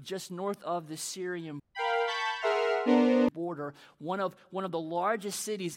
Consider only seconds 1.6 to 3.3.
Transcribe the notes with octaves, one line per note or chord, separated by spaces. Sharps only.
A#4 F5 G5 B5
A5 B5 C#6 G6 A6 B6
G#4 A#4 E5 F#5 C6 F6
B3 D4 A#4 C5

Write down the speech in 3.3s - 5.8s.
border, one of, one of the largest cities